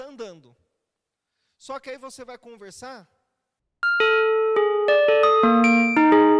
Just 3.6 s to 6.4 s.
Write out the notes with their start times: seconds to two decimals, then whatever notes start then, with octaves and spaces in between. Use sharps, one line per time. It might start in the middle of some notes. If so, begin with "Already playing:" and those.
3.83 F6
4.00 A4
4.56 G#4
4.88 D5
5.08 A4
5.23 D#6
5.43 A#3
5.64 D7
5.97 D#4
6.12 G#4